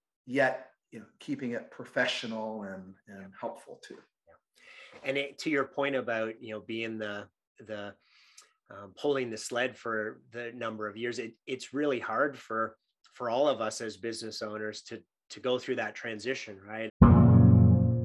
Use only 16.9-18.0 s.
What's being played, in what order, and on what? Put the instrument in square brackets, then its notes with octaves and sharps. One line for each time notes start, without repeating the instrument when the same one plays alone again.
[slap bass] F#2 A#2 C#3 F3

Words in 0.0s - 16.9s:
yet you know, keeping it professional and, and helpful too. And it, to your point about you know being the the um, pulling the sled for the number of years, it, it's really hard for for all of us as business owners to to go through that transition, right?